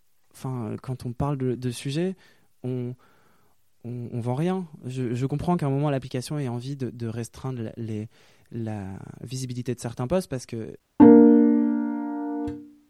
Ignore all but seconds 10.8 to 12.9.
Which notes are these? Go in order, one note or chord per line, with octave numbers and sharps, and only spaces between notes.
A#3 D4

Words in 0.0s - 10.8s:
Enfin quand on parle de, de sujet on, on, vend rien. Je, comprends qu'à un moment l'application ait envie de, restreindre la, visibilité de certains posts parce que